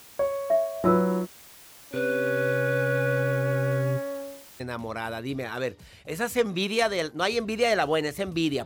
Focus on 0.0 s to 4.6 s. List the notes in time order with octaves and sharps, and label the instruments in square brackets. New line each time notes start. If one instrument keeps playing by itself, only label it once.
[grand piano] C#5
[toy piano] E5
[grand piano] F#3 B4 [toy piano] D#4 F4 E6
[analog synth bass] C3 [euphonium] C#4 [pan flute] B4